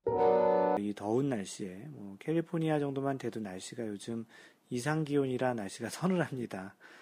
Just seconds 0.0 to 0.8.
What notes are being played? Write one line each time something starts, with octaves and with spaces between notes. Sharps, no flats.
F#3 B3 D4 A#4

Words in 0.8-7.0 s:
이 더운 날씨에. 뭐 캘리포니아 정도만 돼도 날씨가 요즘 이상 기온이라 날씨가 서늘합니다.